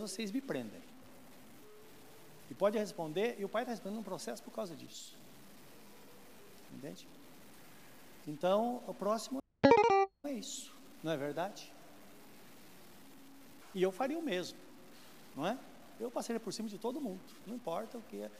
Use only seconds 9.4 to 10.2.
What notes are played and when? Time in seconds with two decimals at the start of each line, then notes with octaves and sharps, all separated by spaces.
9.65 C#4
9.71 A#4
9.77 G#4
9.84 A#4
9.90 G4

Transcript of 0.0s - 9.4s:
vocês me prendem. E pode responder, e o pai está respondendo um processo por causa disso. Entende? Então, o próximo